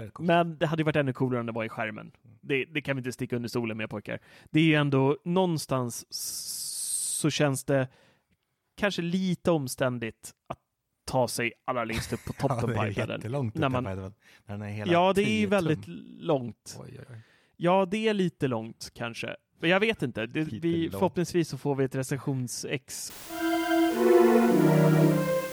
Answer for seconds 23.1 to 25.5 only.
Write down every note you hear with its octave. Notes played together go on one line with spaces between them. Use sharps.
E4 F5 G6
A#3 F4 F#4 A4 B4
D#3 F#3 D4 E4 A#4
C5